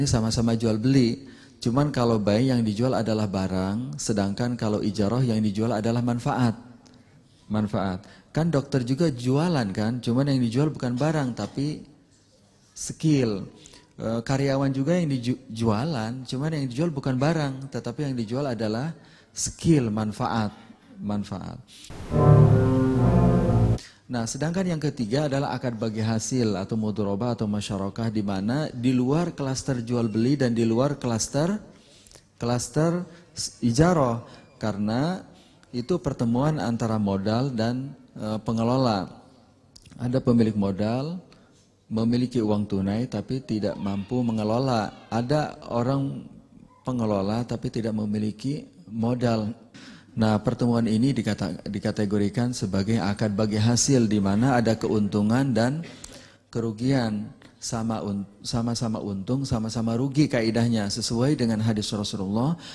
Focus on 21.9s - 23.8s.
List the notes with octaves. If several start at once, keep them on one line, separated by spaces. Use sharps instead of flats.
D#2 A2 D3 F3
C3
B1 B2 F3
A#1 G#2